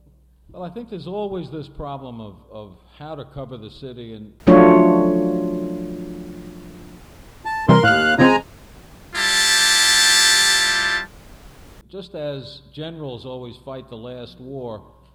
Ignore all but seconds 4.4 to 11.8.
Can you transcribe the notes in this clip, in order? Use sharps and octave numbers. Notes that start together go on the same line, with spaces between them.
F3 F#3 A3 D4 F4 C#5
A5
C3 E3 G3 A#4 C6
D#2 A2 F5 F6 F#6
C#3 F3 G#3 C4 G#5 A#5
G3 E4 F4 G4 A5